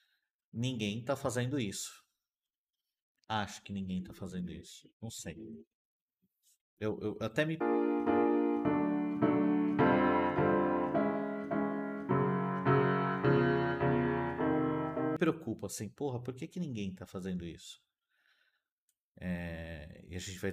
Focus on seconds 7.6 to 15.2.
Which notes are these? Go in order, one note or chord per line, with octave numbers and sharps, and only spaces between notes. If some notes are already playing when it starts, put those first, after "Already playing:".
Already playing: A#3 D4 F4 G#4
A#3 D4 F4 G#4
D3 F#3 A3 D4
D3 F#3 A3 D4
F2 D3 G3 C4 F4
F2 D3 G3 C4 F4
E3 G#3 C#4 E4
E3 G#3 C#4 E4
F#2 C#3 F#3
F#2 C#3 F#3
E2 C#3 F3
E2 C#3 F3
F2 C3 D#3
C3 D#3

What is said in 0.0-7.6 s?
Ninguém tá fazendo isso. Acho que ninguém tá fazendo isso. Não sei. Eu, eu até me